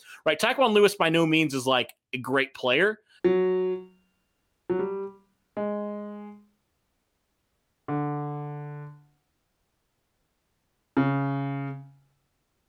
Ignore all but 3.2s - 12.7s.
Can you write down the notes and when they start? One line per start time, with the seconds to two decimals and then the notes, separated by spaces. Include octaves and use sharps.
3.24 F#3
4.70 F#3
4.79 G3
5.57 G#3
7.88 D3
10.97 C#3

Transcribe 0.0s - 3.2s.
right? Tyquan Lewis by no means is like a great player,